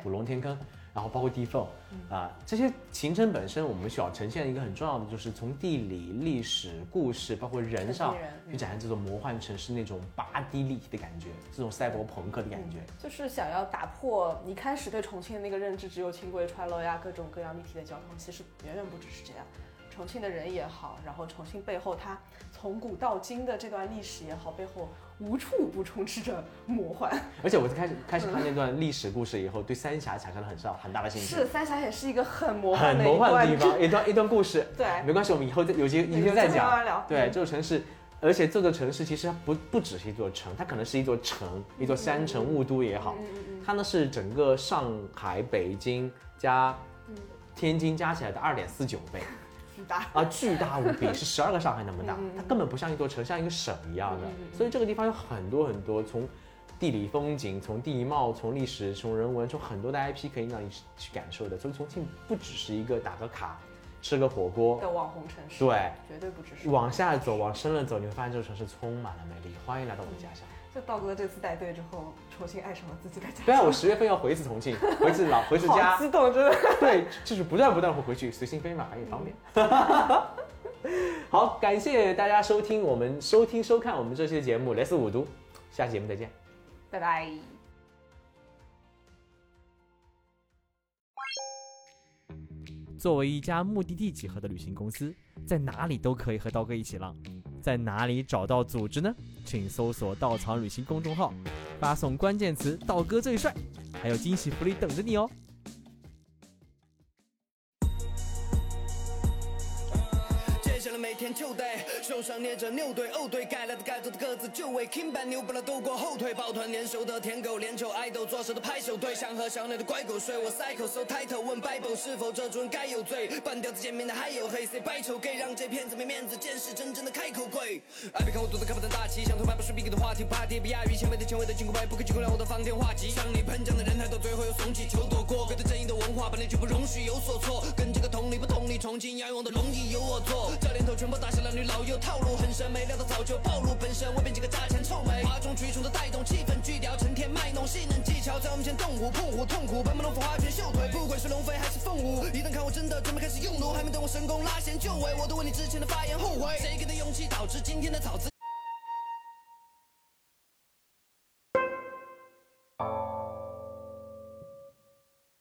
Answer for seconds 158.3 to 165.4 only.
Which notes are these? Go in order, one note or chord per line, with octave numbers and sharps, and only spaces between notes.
A#5
A#5
C5
F2 A2 A4 C#5 D6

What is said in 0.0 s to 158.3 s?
舞龙天坑，然后包括地缝啊，这些行程本身我们需要呈现一个很重要的，就是从地理、历史、故事，包括人上 去展现这种魔幻城市那种八 D 立体的感觉，这种赛博朋克的感觉。就是想要打破你开始对重庆的那个认知，只有轻轨穿各种各样立体的交通，其实远远不只是这样。重庆的人也好，然后重庆背后它从古到今的这段历史也好，背后无处不充斥着魔幻。而且我在开始开始看那段历史故事以后，对三峡产生了很少很大的兴趣。是三峡也是一个很魔幻的很魔幻的地方，一段一段故事。对没关系，我们以后再有机会再讲慢慢讲聊。对，嗯这座城市，而且这座城市其实它不不只是一座城，它可能是一座城，一座山城雾都也好，它呢是整个上海、北京加天津加起来的二点四九倍。巨大。啊，巨大无比，是十二个上海那么大，它根本不像一座城，像一个省一样的。所以这个地方有很多很多从 地理风景、从地貌、从历史、从人文、从很多的 IP 可以让你去感受的。所以重庆不只是一个打个卡吃个火锅，的网红城市，对，绝对不只是往下走，往深了走，你会发现这个城市充满了魅力。欢迎来到我的家乡。就道哥这次带队之后，重新爱上了自己的家乡。对啊，我十月份要回一次重庆，回一次老，回一次家好。激动，真的。对，就是不断不断会回去，随心飞嘛，还也方便。好，感谢大家收听我们收听收看我们这期的节目《雷斯五都》，下期节目再见。拜拜。作为一家目的地集合的旅行公司，在哪里都可以和刀哥一起浪。在哪里找到组织呢？请搜索“稻草旅行”公众号，发送关键词“道哥最帅”，还有惊喜福利等着你哦。每天就得 手上捏着牛队，哦对，该来的该走的各自就位，King 版牛不了都过后腿，抱团联手的舔狗，连球爱豆做手的拍手队，想和小奶的乖狗睡，我塞口 so title 问 Bible 是否这主人该有罪，半吊子见面的还有黑 C 白丑 gay，让这骗子没面子，见识真正的开口跪。哎，别看我肚子开不登大旗，想偷拍不是必给的话题，不怕跌不亚于前辈的前卫的金箍杯，不可击溃了我的方天画戟。向你喷浆的人太多，最后又怂起球躲过，各自正义的文化本来就不容许有所错，跟这个同理不同理，重庆仰望的龙椅由我做，这年全部打下男女老幼套路很深，没料到早就暴露本身，我变几个价钱臭美，哗众取宠的带动气氛，巨屌成天卖弄戏能技巧，在我面前动武碰虎痛苦，奔波龙虎花拳绣腿，不管是龙飞还是凤舞，一旦看我真的准备开始用怒，还没等我神功拉弦就位，我都为你之前的发言后悔，谁给的勇气导致今天的草字？